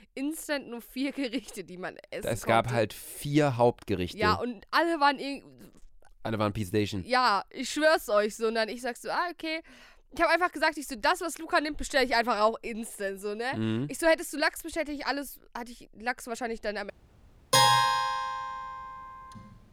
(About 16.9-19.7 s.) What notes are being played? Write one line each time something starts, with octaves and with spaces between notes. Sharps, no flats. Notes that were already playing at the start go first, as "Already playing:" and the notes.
C5 G#5 A#5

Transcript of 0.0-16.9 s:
instant nur vier Gerichte, die man essen Es gab konnte. halt vier Hauptgerichte. Ja, und alle waren irgendwie, Alle waren Peace Station. ja, ich schwör's euch so. Und dann ich sag so, ah, okay. Ich habe einfach gesagt, ich so, das, was Luca nimmt, bestelle ich einfach auch instant, so, ne? Mhm. Ich so, hättest du Lachs bestellt, hätte ich alles, hatte ich Lachs wahrscheinlich dann am